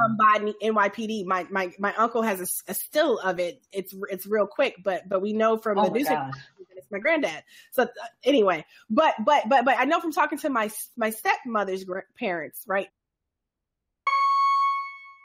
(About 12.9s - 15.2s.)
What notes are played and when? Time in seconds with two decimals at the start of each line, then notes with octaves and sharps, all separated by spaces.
14.07 C#6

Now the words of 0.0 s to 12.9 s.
Um, by NYPD. My, my, my uncle has a, a, still of it. It's, it's real quick, but, but we know from oh the news it's my granddad. So uh, anyway, but, but, but, but I know from talking to my, my stepmother's parents right